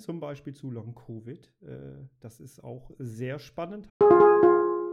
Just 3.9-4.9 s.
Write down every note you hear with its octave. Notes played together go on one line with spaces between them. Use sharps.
G#4
F4
G#4
F4